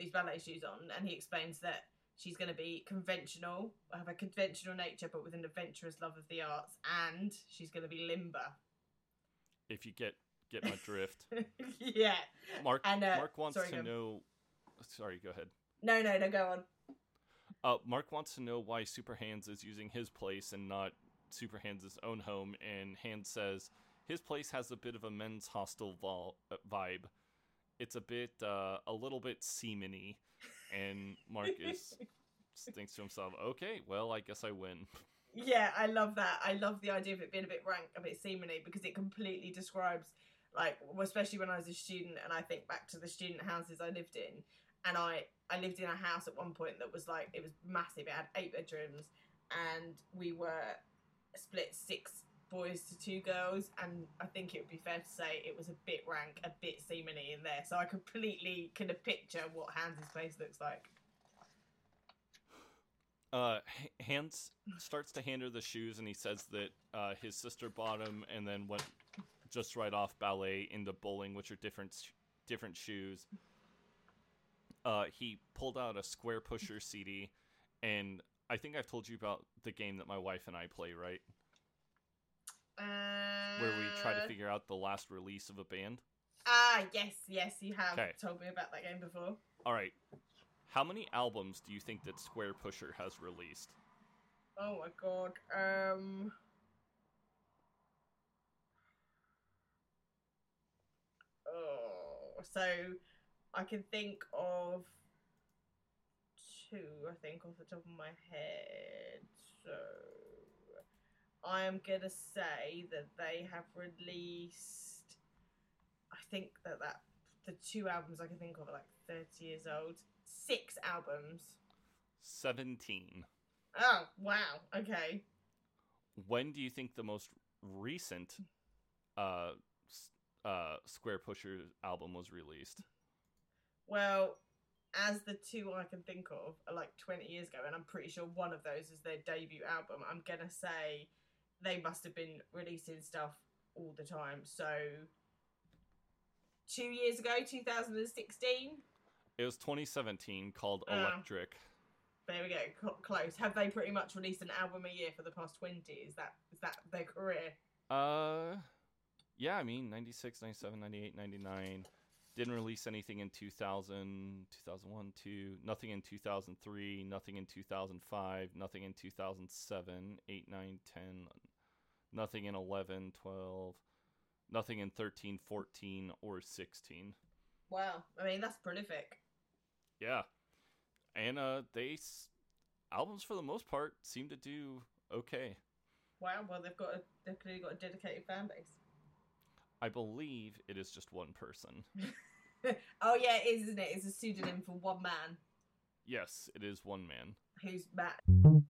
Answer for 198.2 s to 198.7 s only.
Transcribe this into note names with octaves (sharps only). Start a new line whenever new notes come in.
F#2
D3 D#3